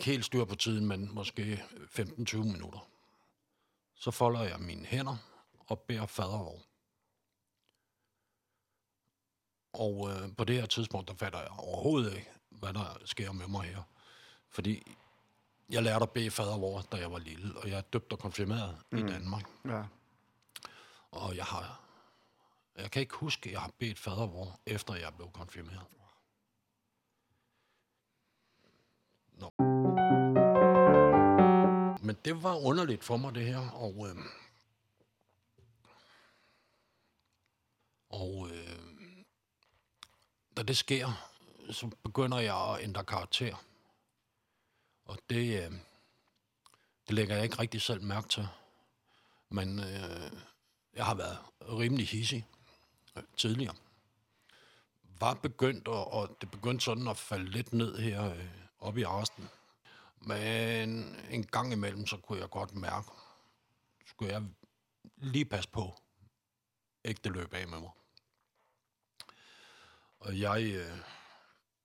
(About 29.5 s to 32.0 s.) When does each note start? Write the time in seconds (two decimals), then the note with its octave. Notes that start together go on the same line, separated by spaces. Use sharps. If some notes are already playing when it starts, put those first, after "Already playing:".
29.59 C3 G5
29.85 F#3
29.97 F#5
30.10 C3
30.36 F#3 D#5
30.55 C5
30.61 F#3
30.75 C5
30.86 D2
30.94 C5
31.13 G2 G4
31.38 F#3
31.64 F#3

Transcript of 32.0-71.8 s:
men det var underligt for mig, det her, og... Øh, og øh, da det sker, så begynder jeg at ændre karakter. Og det, øh, det lægger jeg ikke rigtig selv mærke til. Men øh, jeg har været rimelig hissig øh, tidligere. Var begyndt, og, og det begyndte sådan at falde lidt ned her øh, oppe i Arsten. Men en gang imellem, så kunne jeg godt mærke, skulle jeg lige passe på, ikke det løb af med mig. Og jeg... Øh,